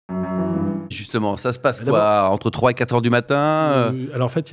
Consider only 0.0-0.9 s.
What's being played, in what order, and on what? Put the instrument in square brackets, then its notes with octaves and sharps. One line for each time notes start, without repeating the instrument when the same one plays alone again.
[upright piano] F#2
F#2
E3
G2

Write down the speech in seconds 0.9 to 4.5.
justement? Ça se passe quoi Entre 3 et 4 heures du matin Alors en fait, il